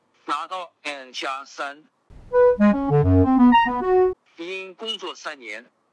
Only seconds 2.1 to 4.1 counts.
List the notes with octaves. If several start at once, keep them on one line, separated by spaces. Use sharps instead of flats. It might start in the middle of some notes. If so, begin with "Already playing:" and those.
B4
G#3
C#4
D3
F#2
C4
B3
A#5
B3
F#4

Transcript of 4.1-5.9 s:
因工作三年。